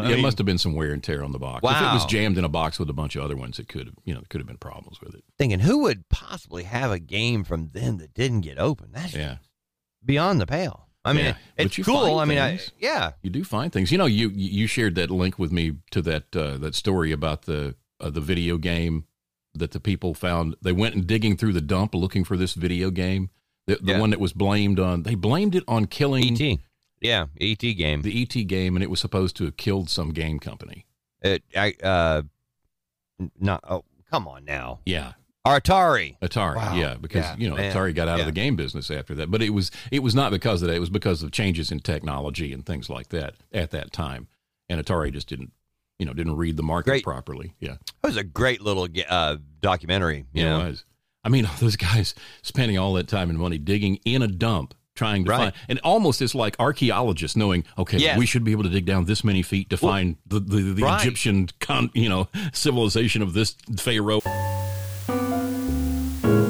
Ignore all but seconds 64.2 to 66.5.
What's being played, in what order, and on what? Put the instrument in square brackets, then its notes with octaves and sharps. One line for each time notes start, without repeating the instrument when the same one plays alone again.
[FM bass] G2 [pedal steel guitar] C#5 [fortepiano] A5
[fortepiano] B3 [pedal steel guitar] C4 D6
[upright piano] F5
[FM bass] D2
[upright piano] D#2 G#3 [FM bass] A2 [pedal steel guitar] C#3 C#4 C#5 [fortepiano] E3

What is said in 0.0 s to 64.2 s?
I mean, must have been some wear and tear on the box. Wow. If it was jammed in a box with a bunch of other ones, it could have you know could have been problems with it. thinking who would possibly have a game from then that didn't get open? That's Yeah. beyond the pale. I mean, Yeah, it's cool. I mean, I, yeah, You do find things. You know, you you shared that link with me to that uh, that story about the uh, the video game that the people found. They went and digging through the dump looking for this video game. The, the Yeah. one that was blamed on. They blamed it on killing ET. Yeah, ET game. the ET game, and it was supposed to have killed some game company. It, I, uh, not. Oh, come on now, Yeah, Atari. Atari. Wow. Yeah, because Yeah, you know man. Atari got out Yeah. of the game business after that. But it was it was not because of that. It was because of changes in technology and things like that at that time. And Atari just didn't you know didn't read the market Great. properly. Yeah. That was a great little uh, documentary. You Yeah, know, it was. I mean, those guys spending all that time and money digging in a dump, trying to Right. find, and almost it's like archaeologists knowing, okay, Yes. we should be able to dig down this many feet to find the the, the Right. Egyptian, con, you know, civilization of this pharaoh